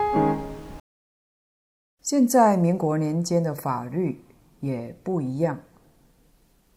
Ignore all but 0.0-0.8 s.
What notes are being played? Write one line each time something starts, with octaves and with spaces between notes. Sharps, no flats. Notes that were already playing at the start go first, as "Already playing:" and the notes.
Already playing: G#4 G#5
D#3 G#3 C#4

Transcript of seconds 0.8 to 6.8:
现在民国年间的法律也不一样。